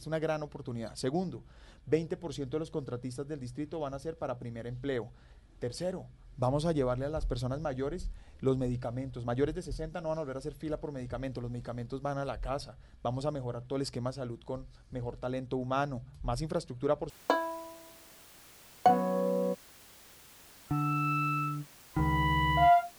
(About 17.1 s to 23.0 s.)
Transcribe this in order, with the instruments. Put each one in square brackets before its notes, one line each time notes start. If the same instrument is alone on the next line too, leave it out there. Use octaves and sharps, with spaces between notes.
[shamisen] E4
[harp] F#3 B3 C#4 [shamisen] F#5
[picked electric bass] D3 [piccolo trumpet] E6
[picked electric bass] C#2 D#3 [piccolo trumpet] B5
[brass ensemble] F5